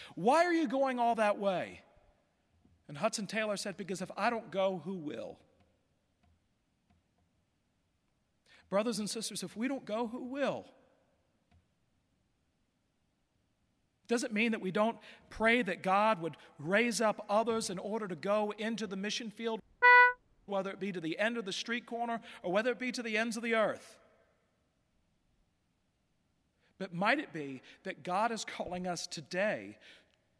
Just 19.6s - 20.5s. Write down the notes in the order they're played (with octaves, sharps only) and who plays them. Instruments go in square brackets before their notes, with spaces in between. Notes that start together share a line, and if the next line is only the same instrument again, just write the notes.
[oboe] B4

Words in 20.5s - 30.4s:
whether it be to the end of the street corner or whether it be to the ends of the earth. But might it be that God is calling us today